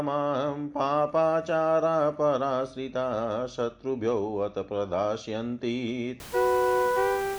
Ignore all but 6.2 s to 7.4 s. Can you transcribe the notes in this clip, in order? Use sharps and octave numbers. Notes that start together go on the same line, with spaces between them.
F#4 B4
G4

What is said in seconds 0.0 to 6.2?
माँ पापाचारा पराश्रिता शत्रुभ्योऽत प्रदास्यन्ति